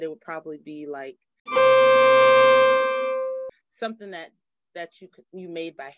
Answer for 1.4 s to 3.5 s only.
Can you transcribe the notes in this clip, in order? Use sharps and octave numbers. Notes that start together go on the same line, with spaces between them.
C5 D6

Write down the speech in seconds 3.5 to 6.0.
something that that you you made by